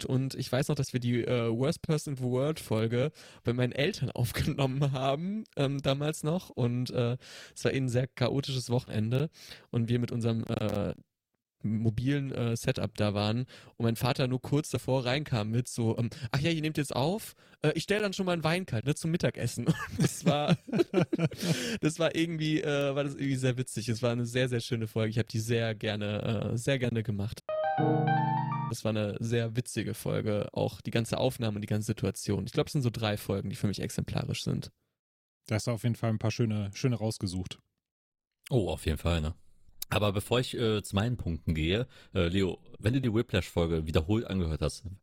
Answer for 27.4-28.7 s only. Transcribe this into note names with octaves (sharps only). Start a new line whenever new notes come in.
D#5
G5
C3 D#3 A3 F#5
G5
A5
A5
A#5
D6